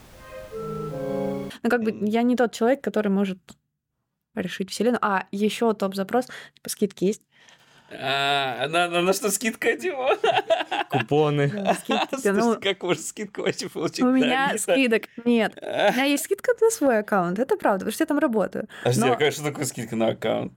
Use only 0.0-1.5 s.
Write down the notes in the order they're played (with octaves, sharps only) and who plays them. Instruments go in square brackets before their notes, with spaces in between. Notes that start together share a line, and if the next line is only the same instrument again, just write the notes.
[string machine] C5 D#5
[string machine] D#3 G#3 [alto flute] A4
[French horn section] C#3 [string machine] G3 C#6 [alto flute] C5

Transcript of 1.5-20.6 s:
Ну, как бы я не тот человек, который может решить вселенную. А, еще топ-запрос, типа, скидки есть? А, на, на, на что скидка, типа? Купоны. Ну, Как можно скидку вообще получить? у меня скидок нет. У меня есть скидка на свой аккаунт, это правда, потому что я там работаю. А что такое скидка на аккаунт?